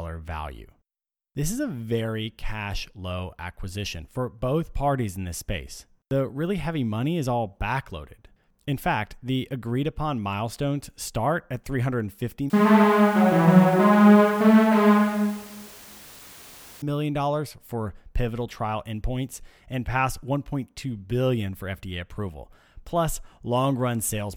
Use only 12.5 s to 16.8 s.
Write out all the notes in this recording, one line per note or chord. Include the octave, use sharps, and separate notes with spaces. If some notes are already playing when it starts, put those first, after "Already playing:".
G#3
A3
G#3
F#3
E3
F#3
G#3
A3
G#3